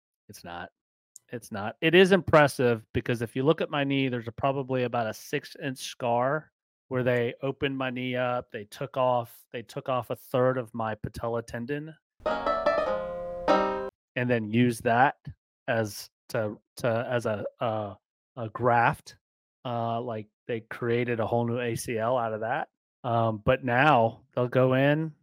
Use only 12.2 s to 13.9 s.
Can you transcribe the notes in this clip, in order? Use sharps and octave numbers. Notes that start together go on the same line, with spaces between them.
F#3 A#3 C#4 D#5
D5 E5
D5 E5
D#5
F3 G#3
G3 C4 D#4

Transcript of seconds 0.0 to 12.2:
It's not. It's not. It is impressive because if you look at my knee, there's a, probably about a six inch scar where they opened my knee up. They took off. They took off a third of my patella tendon,